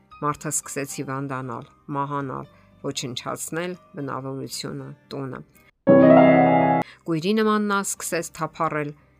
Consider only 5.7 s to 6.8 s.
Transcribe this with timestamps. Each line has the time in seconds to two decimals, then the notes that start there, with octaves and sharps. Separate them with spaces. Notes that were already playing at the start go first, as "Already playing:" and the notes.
5.87 C3 E3 G3 C#5
6.02 D#5
6.10 E5
6.17 F5
6.31 F#5
6.46 G#5
6.61 G#5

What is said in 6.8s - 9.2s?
Գույրի նման նա սկսեց թափառել